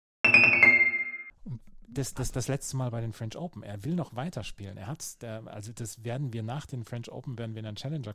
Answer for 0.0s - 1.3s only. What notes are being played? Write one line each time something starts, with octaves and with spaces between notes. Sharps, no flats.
E7
D#7
E7
C#7
C7